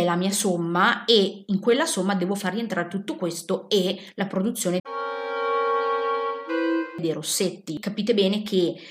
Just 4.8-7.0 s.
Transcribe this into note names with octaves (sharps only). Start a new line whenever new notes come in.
C4 C#4 A#4
E4 B4 C5